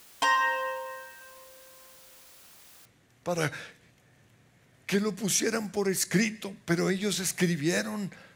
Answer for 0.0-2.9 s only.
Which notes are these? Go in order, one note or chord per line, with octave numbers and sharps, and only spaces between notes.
C5 A#5